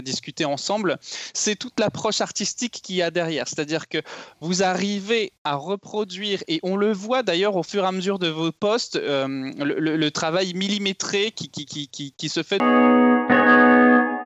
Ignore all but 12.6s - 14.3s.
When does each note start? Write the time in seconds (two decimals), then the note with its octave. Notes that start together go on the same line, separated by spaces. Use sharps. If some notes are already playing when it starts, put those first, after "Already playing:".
Already playing: B3 D#4 G#4 C#5
13.30 B3 D#4 G#4 C#5